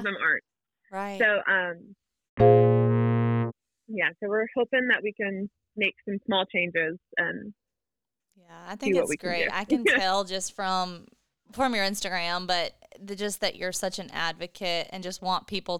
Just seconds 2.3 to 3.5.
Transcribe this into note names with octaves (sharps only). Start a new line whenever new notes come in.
A#2 G#4 C5 F5